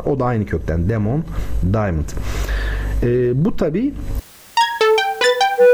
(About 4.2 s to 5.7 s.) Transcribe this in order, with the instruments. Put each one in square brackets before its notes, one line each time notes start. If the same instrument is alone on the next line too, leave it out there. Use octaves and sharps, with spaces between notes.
[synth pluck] A#5 G#6
A4
G5
B4 B5 A6
G5
[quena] B4